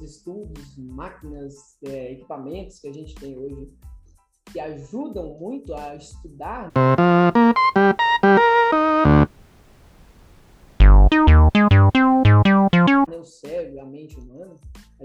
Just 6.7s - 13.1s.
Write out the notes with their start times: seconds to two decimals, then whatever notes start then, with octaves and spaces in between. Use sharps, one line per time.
6.76 C3
6.98 F3
7.35 A#3
7.56 C6
7.76 G3
7.99 A#5
8.23 G3
8.37 A#4
8.72 D#4
9.05 D2
10.80 G1
11.12 D#4
11.27 D#2
11.55 G#3
11.71 G2
11.95 C4
12.25 G#2
12.45 G3
12.73 F3
12.87 C#4